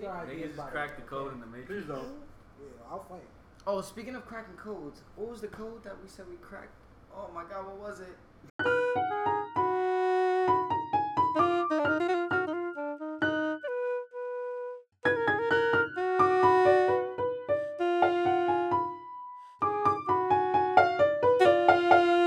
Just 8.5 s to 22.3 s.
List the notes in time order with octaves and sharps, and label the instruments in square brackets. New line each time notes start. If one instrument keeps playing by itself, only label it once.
[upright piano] F#6
[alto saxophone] B4 [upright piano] F6
[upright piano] F#5
[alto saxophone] G#4
[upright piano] A#5
[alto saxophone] F#4 [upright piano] B5
[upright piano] B5
A#5
G#5
B5
[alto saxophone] D#4
[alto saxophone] F4 [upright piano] D6
[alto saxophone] D#4
D4
[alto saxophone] D#4 [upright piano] F6
[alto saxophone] F4
F#4
F4
[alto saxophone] F#4 [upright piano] F6
[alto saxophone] D#4
F4
D4
D#4
[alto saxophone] D#4 [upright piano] F#6
[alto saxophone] D5
B4
B4
[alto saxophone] B4 [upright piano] G#6
[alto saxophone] A#4
[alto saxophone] G#4 [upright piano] G#6
[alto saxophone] A#4
[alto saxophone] A#4 [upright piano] F#6
[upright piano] F6
[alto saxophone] F#4
[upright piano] D6
B5
D5
B4
B4
D5
[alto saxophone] F4
[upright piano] F5
F#5
G#5
B5
[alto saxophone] G#4 [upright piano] D6
[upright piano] D6
[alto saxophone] F#4 [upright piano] B5
[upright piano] G#5
G#5
F5
D5
B4
[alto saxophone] F#4
[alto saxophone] F4 [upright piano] D5
[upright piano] F5
F5